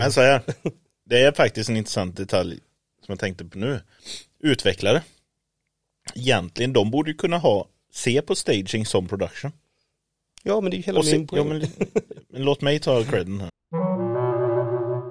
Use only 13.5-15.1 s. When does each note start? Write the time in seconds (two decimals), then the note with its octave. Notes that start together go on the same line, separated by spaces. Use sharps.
13.73 E3
13.79 F#3
13.96 A#2
14.14 B2
14.32 A#2
14.40 B2
14.48 A#2
14.56 B2
14.64 A#2
14.72 B2
14.81 A#2
14.89 B2